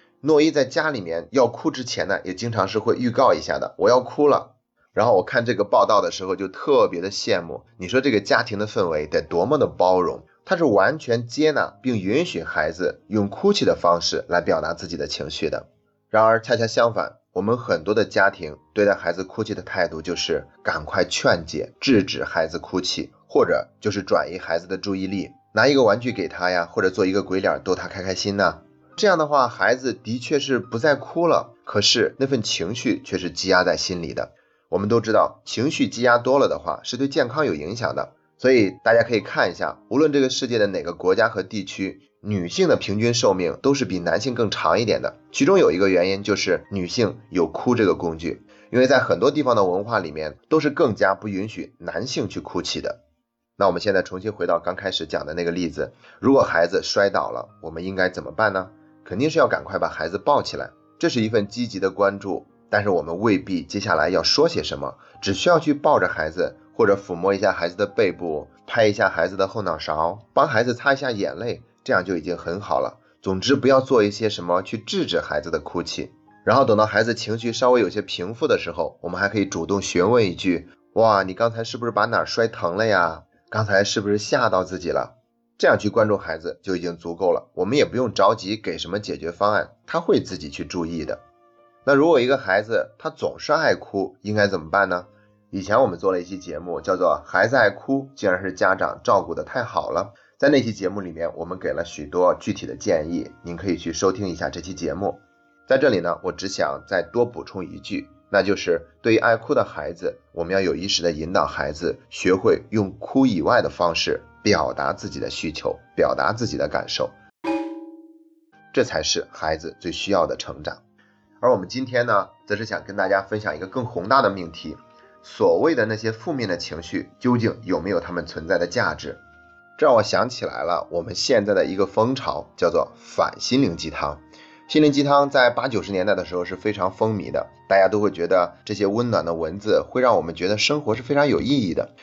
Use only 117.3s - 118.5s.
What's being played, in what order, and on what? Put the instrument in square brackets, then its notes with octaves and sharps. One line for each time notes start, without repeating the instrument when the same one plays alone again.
[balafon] D#4 E4 G4 C#5 D5 G#5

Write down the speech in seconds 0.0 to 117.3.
诺伊在家里面要哭之前呢，也经常是会预告一下的，我要哭了。然后我看这个报道的时候就特别的羡慕。你说这个家庭的氛围得多么的包容，他是完全接纳并允许孩子用哭泣的方式来表达自己的情绪的。然而恰恰相反。我们很多的家庭对待孩子哭泣的态度就是赶快劝解、制止孩子哭泣，或者就是转移孩子的注意力，拿一个玩具给他呀，或者做一个鬼脸逗他开开心呐。这样的话，孩子的确是不再哭了，可是那份情绪却是积压在心里的。我们都知道，情绪积压多了的话，是对健康有影响的。所以大家可以看一下，无论这个世界的哪个国家和地区。女性的平均寿命都是比男性更长一点的，其中有一个原因就是女性有哭这个工具，因为在很多地方的文化里面都是更加不允许男性去哭泣的。那我们现在重新回到刚开始讲的那个例子，如果孩子摔倒了，我们应该怎么办呢？肯定是要赶快把孩子抱起来，这是一份积极的关注，但是我们未必接下来要说些什么，只需要去抱着孩子，或者抚摸一下孩子的背部，拍一下孩子的后脑勺，帮孩子擦一下眼泪。这样就已经很好了。总之，不要做一些什么去制止孩子的哭泣。然后等到孩子情绪稍微有些平复的时候，我们还可以主动询问一句：“哇，你刚才是不是把哪儿摔疼了呀？刚才是不是吓到自己了？”这样去关注孩子就已经足够了。我们也不用着急给什么解决方案，他会自己去注意的。那如果一个孩子他总是爱哭，应该怎么办呢？以前我们做了一期节目，叫做《孩子爱哭，竟然是家长照顾的太好了》。在那期节目里面，我们给了许多具体的建议，您可以去收听一下这期节目。在这里呢，我只想再多补充一句，那就是对于爱哭的孩子，我们要有意识的引导孩子学会用哭以外的方式表达自己的需求，表达自己的感受，